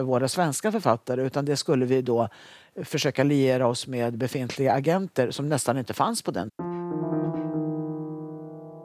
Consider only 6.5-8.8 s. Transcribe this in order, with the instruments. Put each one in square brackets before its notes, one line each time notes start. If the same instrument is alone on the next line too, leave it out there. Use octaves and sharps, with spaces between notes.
[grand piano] F3
D#3
E3
D#3
E3
D#3
D#3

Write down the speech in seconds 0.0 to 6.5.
våra svenska författare utan det skulle vi då försöka liera oss med befintliga agenter som nästan inte fanns på den